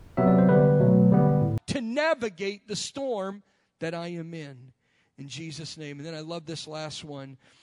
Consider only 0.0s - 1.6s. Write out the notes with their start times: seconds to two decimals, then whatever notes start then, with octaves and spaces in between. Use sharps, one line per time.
0.17 C3 F#3 B3 E5
0.27 D5
0.38 C5
0.49 D3 G3 B3 B4
0.79 B2 F#3 A3
1.11 D3 G3 B3
1.41 A2